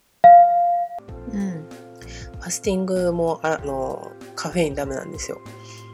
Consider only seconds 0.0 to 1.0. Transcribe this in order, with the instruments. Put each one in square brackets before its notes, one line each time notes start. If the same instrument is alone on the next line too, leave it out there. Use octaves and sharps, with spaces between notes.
[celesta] F5